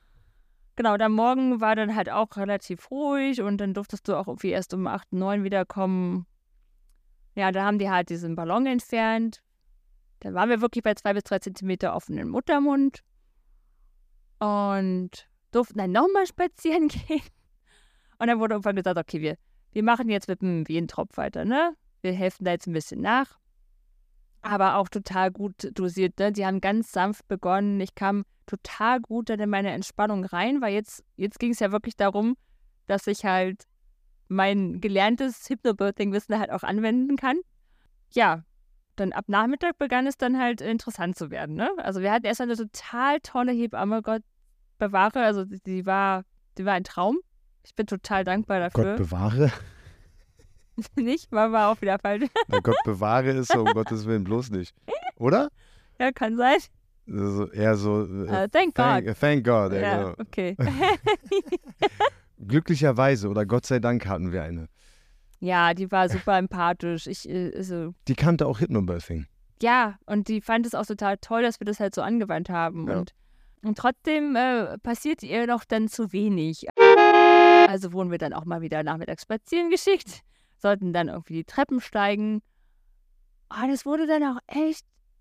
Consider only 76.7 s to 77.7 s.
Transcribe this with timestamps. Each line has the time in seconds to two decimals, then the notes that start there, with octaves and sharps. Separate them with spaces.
76.80 G4 A#4
76.96 F4 G#4
77.12 F4 G#4